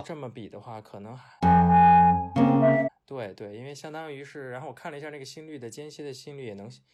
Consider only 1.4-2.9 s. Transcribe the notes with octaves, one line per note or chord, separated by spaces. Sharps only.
F2 G#5
G#5
C#3 A#3 C4
E5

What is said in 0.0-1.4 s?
要这么比的话，可能还